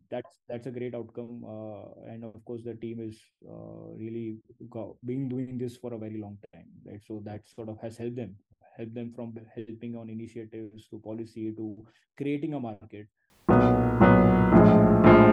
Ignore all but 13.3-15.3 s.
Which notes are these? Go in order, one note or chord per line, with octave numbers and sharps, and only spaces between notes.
B1 A#2 F#3 B3
B1 A#2 F#3 B3
A#1 A2 F3 G#3
A#1 A2 F3 G#3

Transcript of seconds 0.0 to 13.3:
that's that's a great outcome. Uh, and of course the team is uh, really got, been doing this for a very long time right? So that sort of has helped them helped them from helping on initiatives to policy to creating a market